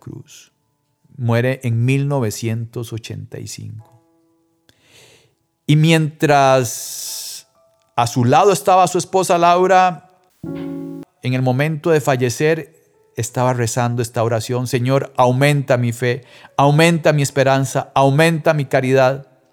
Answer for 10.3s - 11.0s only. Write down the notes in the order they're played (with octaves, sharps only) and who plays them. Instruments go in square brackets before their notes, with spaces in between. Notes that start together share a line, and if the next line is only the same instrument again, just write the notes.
[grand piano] E3 C#4 F#4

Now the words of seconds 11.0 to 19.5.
en el momento de fallecer, estaba rezando esta oración, Señor, aumenta mi fe, aumenta mi esperanza, aumenta mi caridad,